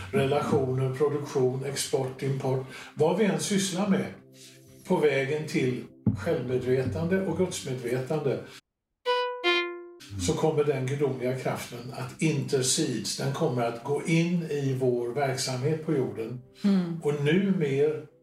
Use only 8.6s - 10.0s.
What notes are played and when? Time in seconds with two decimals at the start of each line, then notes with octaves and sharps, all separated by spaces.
9.06 B4
9.44 F4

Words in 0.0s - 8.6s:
relationer, produktion, export, import. Vad vi än sysslar med på vägen till självmedvetande och gudsmedvetande